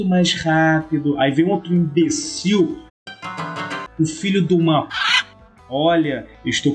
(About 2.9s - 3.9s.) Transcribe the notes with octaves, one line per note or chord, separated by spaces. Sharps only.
G5
F#3 F4
D3 E3 F3 B3
D3 F#3 F#4 C5 C#5
B3 E4 F4 G4 C5 D5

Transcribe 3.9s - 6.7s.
o filho de uma Olha, estou